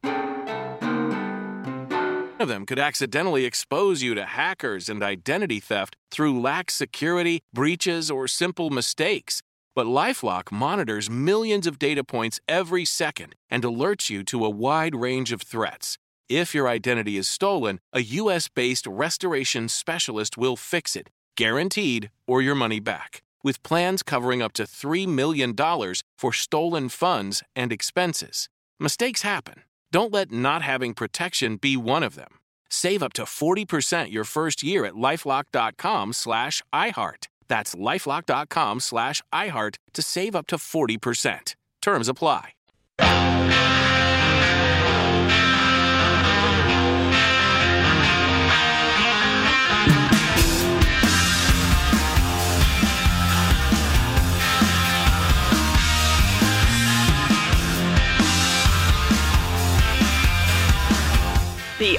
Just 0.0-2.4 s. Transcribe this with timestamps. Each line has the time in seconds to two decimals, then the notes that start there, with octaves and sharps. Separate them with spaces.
0.04 C4 C#4 E4 G#4 A4 G5
0.47 C2 G#2 A4 E5
0.81 C#3 A#3 B3 D#4 A#4 C5
1.11 G3 B3 A4
1.64 C3 C4
1.90 D4 F#4 B4 C5 D#5 A5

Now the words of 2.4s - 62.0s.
of them could accidentally expose you to hackers and identity theft through lax security, breaches, or simple mistakes. But Lifelock monitors millions of data points every second and alerts you to a wide range of threats. If your identity is stolen, a US based restoration specialist will fix it, guaranteed, or your money back. With plans covering up to $3 million for stolen funds and expenses. Mistakes happen. Don't let not having protection be one of them. Save up to 40% your first year at lifelock.com slash iHeart. That's lifelock.com slash iHeart to save up to 40%. Terms apply. The